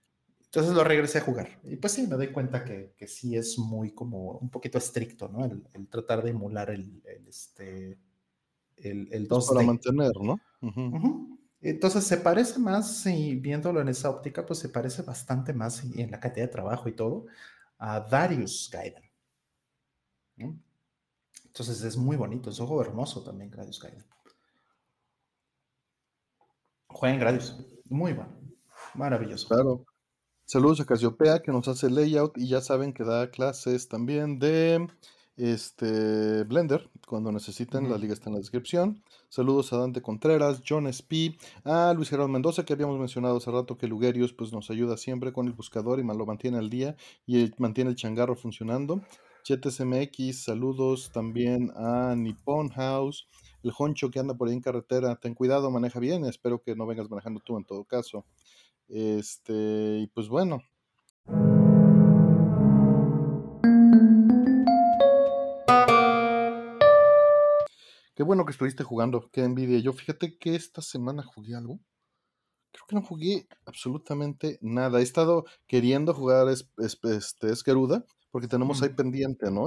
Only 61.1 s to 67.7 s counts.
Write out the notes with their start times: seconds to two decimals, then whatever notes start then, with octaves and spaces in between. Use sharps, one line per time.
61.30 A2 C3 D#3 E3 G#3
62.52 C#2 D#3 G#3 A3
63.64 A#3
63.93 A3
64.30 B3
64.47 C4
64.67 F5
65.00 C#5
65.68 B3
65.88 A#3
66.81 D5